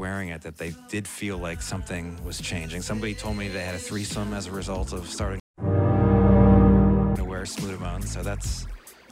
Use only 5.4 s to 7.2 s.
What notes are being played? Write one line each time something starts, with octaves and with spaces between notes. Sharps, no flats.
B1 G2 A#2 D#3 G3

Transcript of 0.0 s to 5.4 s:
wearing it that they did feel like something was changing. Somebody told me they had a threesome as a result of starting